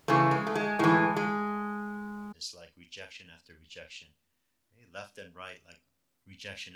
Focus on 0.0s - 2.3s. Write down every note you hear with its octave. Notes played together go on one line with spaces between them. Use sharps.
F#2 C#3 E3 A3
G#3
A3
G#3
A2 E3 G#3
G#3